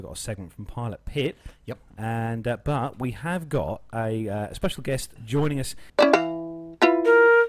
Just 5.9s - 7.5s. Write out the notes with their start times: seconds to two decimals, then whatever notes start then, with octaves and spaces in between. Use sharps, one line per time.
5.99 C#4 E4 D5
6.13 E3 F5
6.82 E4 F4 B4
7.05 A#4